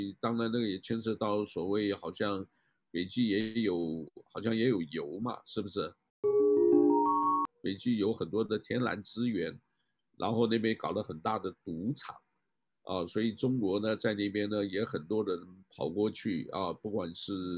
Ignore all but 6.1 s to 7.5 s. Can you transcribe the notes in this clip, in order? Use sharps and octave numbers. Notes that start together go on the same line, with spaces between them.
G#4
D4
F4
D4
A#5
C#6
C#6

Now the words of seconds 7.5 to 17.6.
斐济有很多的天然资源。然后那边搞了很大的赌场，啊，所以中国呢在那边呢也很多人跑过去啊，不管是